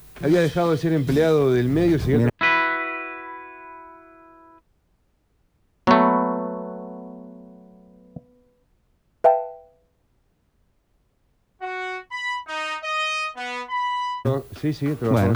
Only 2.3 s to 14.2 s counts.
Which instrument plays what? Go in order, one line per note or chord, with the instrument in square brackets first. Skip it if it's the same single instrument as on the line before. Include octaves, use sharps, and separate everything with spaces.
[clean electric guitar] E4 F#4 B4
[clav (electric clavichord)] F#3 A3 [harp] B3
[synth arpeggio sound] B4 E5 F5 G5 A5
[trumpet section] F#4
B5
D#4
D#5
B3
B5